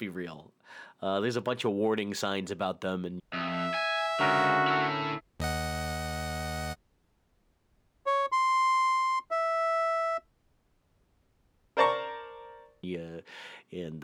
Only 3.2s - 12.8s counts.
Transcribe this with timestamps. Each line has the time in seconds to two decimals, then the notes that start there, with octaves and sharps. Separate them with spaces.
3.33 F2 E5
3.74 G#5
4.20 C#2 D3 C#4 F#4 A#4
4.67 E4 A4
5.40 D#2 D#5 F#5
8.06 C#5
8.32 C6
9.31 E5
11.77 A#4 C5 D5 A5 A#5 C#6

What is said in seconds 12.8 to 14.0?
you and